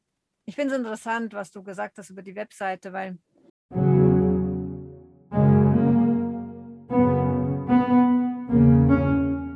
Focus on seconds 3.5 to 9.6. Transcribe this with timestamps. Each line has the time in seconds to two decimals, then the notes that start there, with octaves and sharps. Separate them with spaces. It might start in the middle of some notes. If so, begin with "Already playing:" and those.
3.74 E2 C#3 F#3
5.32 F#2 C#3 G#3
5.73 A#3
6.91 F#2 C#3 B3
7.70 B3
8.49 E2 C#3 A#3
8.89 C#4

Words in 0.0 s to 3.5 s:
ich finde es interessant, was du gesagt hast über die Webseite, weil